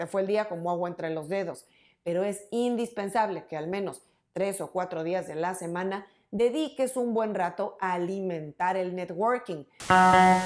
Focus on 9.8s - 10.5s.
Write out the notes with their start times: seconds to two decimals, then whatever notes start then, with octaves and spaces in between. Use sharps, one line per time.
9.90 F#3
10.13 F#3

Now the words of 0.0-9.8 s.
te fue el día como agua entre los dedos. Pero es indispensable que al menos tres o cuatro días de la semana dediques un buen rato a alimentar el networking,